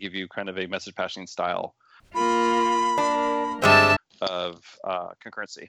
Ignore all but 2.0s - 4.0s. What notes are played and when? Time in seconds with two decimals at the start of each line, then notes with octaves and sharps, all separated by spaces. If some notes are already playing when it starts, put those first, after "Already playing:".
2.15 A#3 F4 B5
2.98 A#3 D4 A#4
3.62 G2 D3 G3 G#3 C4 E5 A5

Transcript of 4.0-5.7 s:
of uh, concurrency.